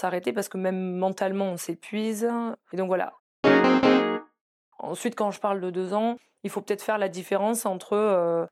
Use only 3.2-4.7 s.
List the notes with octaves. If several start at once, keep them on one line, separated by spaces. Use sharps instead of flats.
F#3 A#3 C#4 D#4 G#4
C4
F#3 A#3 C4 D#4 G#4